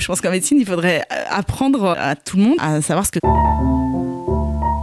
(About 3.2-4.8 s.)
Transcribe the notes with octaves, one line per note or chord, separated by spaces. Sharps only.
D2 A5
A#5
A5
C3
F3
D2
A#5